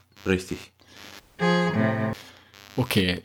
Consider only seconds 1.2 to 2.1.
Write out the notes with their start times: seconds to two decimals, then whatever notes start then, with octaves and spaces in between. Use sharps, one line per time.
1.41 F3 G#4
1.73 A2 C3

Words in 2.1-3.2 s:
Okay.